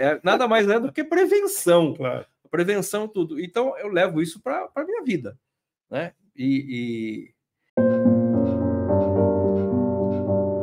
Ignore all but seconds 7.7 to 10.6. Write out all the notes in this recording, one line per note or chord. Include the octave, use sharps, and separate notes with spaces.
A#2 C5
A#2
F#2
F#2
G2
G2 A#4
G3
B2
G2
G2